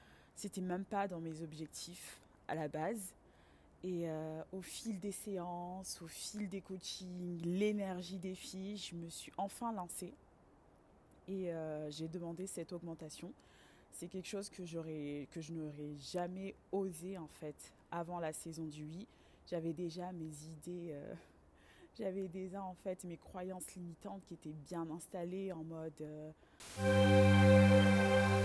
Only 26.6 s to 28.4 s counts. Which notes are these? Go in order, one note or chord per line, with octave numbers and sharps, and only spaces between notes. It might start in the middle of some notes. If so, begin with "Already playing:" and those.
G2 C5 G5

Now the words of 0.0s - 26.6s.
C'était même pas dans mes objectifs à la base. Et euh, au fil des séances, au fil des coachings, l'énergie des filles, je me suis enfin lancée et euh, j'ai demandé cette augmentation. C'est quelque chose que, que je n'aurais jamais osé en fait avant la saison du oui. J'avais déjà mes idées, j'avais déjà en fait mes croyances limitantes qui étaient bien installées en mode